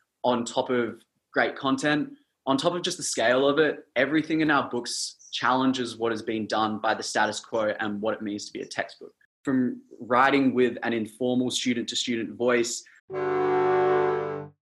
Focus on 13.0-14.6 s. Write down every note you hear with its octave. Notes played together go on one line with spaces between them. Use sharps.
G2 D3 F#4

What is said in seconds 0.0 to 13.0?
on top of great content. On top of just the scale of it, everything in our books challenges what has been done by the status quo and what it means to be a textbook. From writing with an informal student to student voice